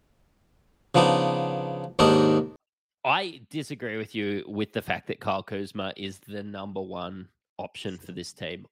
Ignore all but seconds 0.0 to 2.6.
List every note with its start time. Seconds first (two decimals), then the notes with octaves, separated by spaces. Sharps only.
0.95 C#3 F3 B3 D4 D#4
1.99 D#2 G#2 D#3 D4 A#4 D#5